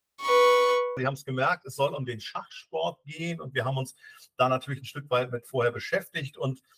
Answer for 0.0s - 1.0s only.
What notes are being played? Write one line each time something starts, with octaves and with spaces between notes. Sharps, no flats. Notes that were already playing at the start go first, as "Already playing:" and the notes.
B4 C#6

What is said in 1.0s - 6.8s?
Sie haben es gemerkt, es soll um den Schachsport gehen und wir haben uns da natürlich ein Stück weit mit vorher beschäftigt und